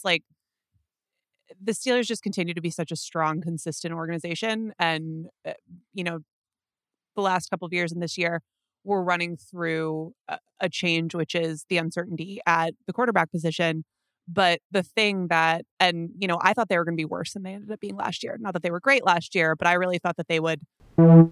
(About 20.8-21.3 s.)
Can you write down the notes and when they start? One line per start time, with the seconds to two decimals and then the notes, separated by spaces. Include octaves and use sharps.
20.98 E3